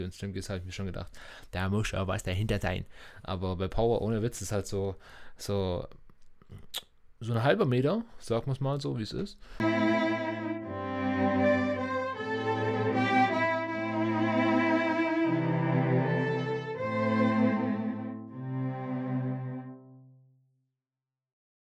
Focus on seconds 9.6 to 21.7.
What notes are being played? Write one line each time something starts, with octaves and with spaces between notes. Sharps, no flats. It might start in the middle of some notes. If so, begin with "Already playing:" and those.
Already playing: A2 A3 C4 E4
G2 G3 C4
D5
C5
A2 G3 C4 A4
G4
E4
A2 A3 C4 E4
C3 E3 G3
A4
A2 A3 C4 C5
C3 G3 C4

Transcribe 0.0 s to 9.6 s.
du ins Gym gehst, habe ich mir schon gedacht, da muss ja was dahinter sein. Aber bei Power ohne Witz ist halt so, so, so ein halber Meter, sagen wir es mal so, wie es ist.